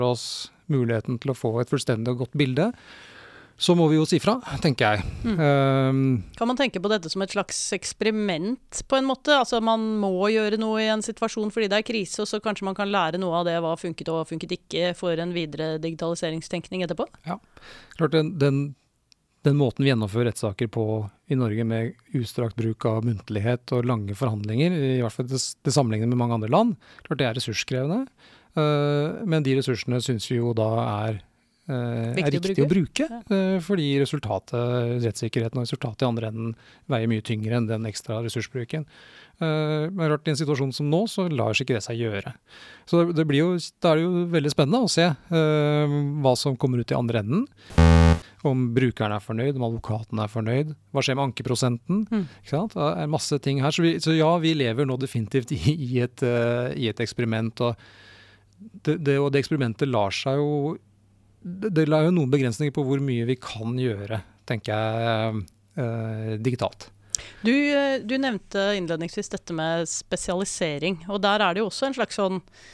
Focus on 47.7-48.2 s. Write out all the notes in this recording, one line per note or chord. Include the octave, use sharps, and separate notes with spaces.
E2